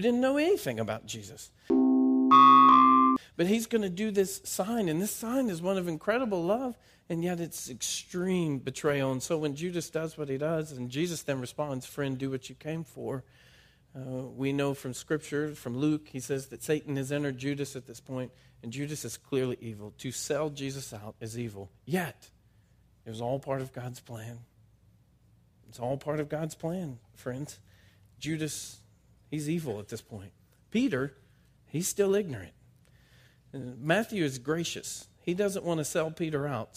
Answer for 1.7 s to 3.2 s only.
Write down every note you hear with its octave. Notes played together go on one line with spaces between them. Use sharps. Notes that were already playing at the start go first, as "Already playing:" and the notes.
Already playing: C4 E4 G4
C#6 D#6
C6 D6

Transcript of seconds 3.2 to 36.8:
But he's going to do this sign, and this sign is one of incredible love, and yet it's extreme betrayal. And so when Judas does what he does, and Jesus then responds, Friend, do what you came for. Uh, we know from Scripture, from Luke, he says that Satan has entered Judas at this point, and Judas is clearly evil. To sell Jesus out is evil. Yet, it was all part of God's plan. It's all part of God's plan, friends. Judas He's evil at this point. Peter, he's still ignorant. Matthew is gracious. He doesn't want to sell Peter out,